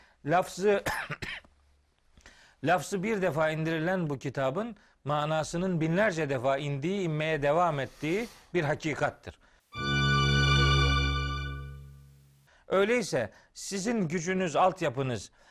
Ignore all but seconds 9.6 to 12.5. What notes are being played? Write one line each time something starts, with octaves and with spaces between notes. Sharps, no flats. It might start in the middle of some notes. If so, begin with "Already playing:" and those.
C#2 D6 F#6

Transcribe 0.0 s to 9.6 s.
Lafzı lafzı bir defa indirilen bu kitabın manasının binlerce defa indiği, inmeye devam ettiği bir hakikattır.